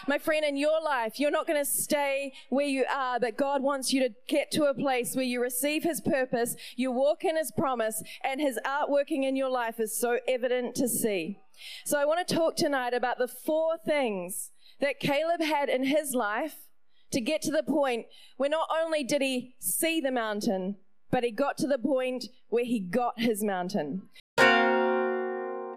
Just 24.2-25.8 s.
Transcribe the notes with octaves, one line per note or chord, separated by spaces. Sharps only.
A#3 C4 F#4 F5